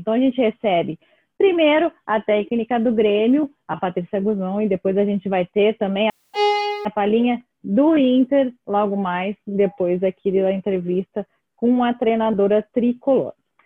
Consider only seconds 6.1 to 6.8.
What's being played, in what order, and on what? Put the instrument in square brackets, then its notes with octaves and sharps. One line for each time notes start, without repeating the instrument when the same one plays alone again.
[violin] G#4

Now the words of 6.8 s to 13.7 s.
a palhinha do Inter, logo mais, depois aqui da entrevista com a treinadora tricolor.